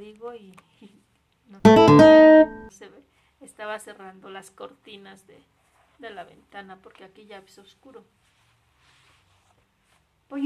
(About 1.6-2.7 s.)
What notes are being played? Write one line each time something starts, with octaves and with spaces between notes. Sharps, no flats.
A3
E4
D3
D#4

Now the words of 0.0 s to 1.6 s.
digo y, no